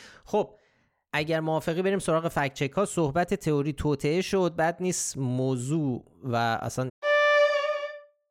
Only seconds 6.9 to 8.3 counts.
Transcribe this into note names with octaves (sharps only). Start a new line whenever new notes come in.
D5